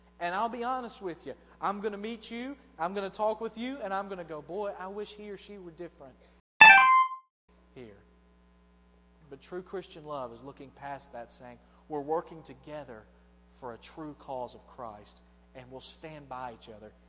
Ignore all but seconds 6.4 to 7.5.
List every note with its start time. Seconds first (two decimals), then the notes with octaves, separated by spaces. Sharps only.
6.61 A5
6.69 G5
6.78 C6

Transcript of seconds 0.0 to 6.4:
And I'll be honest with you. I'm going to meet you, I'm going to talk with you, and I'm going to go, boy, I wish he or she were different